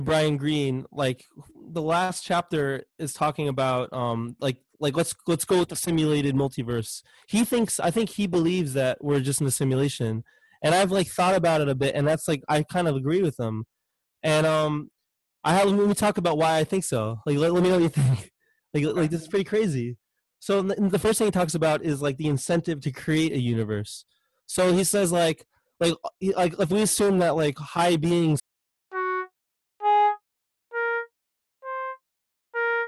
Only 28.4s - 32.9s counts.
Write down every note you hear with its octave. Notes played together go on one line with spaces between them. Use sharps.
F#4
G#4
A#4
C5
A#4